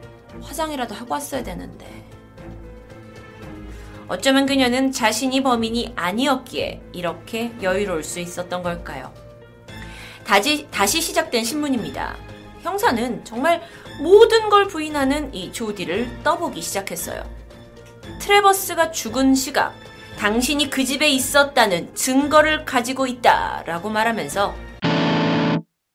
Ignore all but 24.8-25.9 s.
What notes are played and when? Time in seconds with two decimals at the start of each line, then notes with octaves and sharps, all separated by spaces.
24.84 E3 A3 B3 C#4 D4